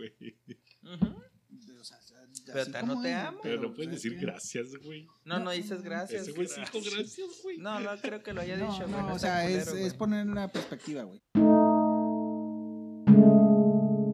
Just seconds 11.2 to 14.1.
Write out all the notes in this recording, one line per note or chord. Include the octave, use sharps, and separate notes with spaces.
A3 D#4
C#3 G#3 A3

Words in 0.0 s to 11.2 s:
güey. O sea, Pero te- no te es, amo. Pero no ¿sabes puedes decir qué? gracias, güey. No, no, No, dices gracias. Ese güey gracias, güey. No, no creo que lo haya No, dicho, no, güey. o sea, es, culero, es güey. poner una perspectiva, güey.